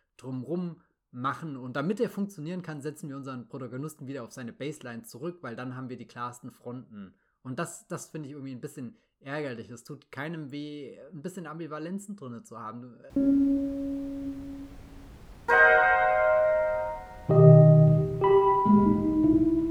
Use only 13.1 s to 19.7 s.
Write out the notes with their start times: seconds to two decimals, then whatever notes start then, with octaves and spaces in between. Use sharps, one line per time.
13.16 C#4
15.48 A#4 C5 D#5 F#5
17.29 B2 D#3 G4 D#5
18.21 G4 B5
18.66 G#3 A#3
18.83 A1 D#4
19.24 E4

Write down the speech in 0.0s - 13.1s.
drumrum machen und damit er funktionieren kann, setzen wir unseren Protagonisten wieder auf seine Baseline zurück, weil dann haben wir die klarsten Fronten. Und das, das finde ich irgendwie ein bisschen ärgerlich. Es tut keinem weh, ein bisschen Ambivalenzen drin zu haben.